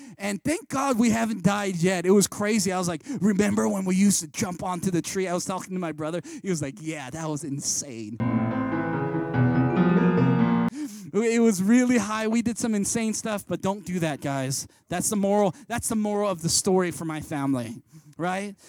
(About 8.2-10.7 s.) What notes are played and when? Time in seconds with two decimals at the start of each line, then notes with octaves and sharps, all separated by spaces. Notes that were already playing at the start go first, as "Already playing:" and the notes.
Already playing: A1 A#2 A#3 C4
8.30 A2
8.51 C4
8.72 E3
8.93 C#3
9.14 E3
9.34 E2 B2 B3
9.55 E2 C3 C4
9.70 F4
9.76 F3 F#3 F#4
9.89 G3 G4
9.97 A#3
10.03 F#3 F#4
10.17 C3 A#3 C4
10.39 A#2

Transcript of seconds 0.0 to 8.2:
And thank God we haven't died yet. It was crazy. I was like, remember when we used to jump onto the tree? I was talking to my brother. He was like, yeah, that was insane.